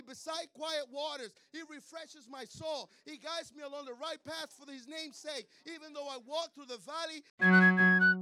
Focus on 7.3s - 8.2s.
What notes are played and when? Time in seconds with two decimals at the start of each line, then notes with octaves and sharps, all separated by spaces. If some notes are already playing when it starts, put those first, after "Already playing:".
7.41 F#3 G#6
7.52 F#6
7.61 G#6
7.77 G#6
8.00 F#6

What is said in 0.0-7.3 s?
beside quiet waters. He refreshes my soul. He guides me along the right path for his name's sake. Even though I walk through the valley